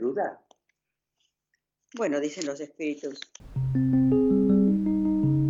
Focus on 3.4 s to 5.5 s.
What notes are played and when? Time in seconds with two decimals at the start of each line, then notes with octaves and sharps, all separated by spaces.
3.56 C3
3.75 C4
3.93 C4
4.12 G#4
4.31 G3
4.49 G3
4.68 D#4
4.86 D#4
5.05 D#4
5.23 C#3